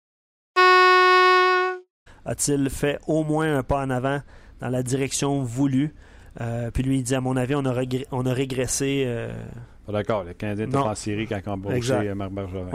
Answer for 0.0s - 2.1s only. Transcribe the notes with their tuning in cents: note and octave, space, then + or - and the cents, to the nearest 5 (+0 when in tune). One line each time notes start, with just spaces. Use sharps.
F#4 -15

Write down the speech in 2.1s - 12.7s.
A-t-il fait au moins un pas en avant dans la direction voulue? Euh, Puis lui, il dit à mon avis, on a, regré- on a régressé. euh, Pas D'accord, le Canadien était en série quand il a embauché euh, Marc Bergevin.